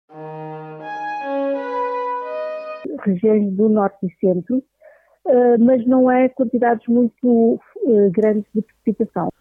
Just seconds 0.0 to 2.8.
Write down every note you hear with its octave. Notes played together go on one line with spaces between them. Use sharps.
D#3
G#5
C#4
B4
D#5